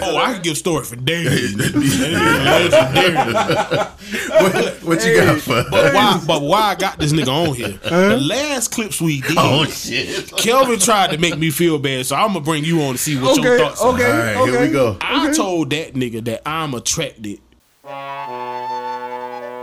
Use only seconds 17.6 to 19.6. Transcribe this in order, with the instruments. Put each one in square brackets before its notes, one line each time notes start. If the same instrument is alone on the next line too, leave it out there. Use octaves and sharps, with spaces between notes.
[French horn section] C#3 [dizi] D5
[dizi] G#5
B5
A5
[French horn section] B2
B2
[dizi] A5
A5
G#5
D5